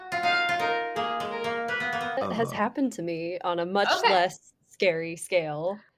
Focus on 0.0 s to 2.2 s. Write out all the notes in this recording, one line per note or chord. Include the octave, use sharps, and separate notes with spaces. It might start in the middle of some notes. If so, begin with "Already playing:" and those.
Already playing: F#4
F4
D#4 F5
F4
D#4 A#4
A#3 G#4
G#3
A#4
A#3
A#3 B4
B3
A#3
B3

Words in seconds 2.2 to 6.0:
that has Uh, happened to me on a much Okay. less scary scale.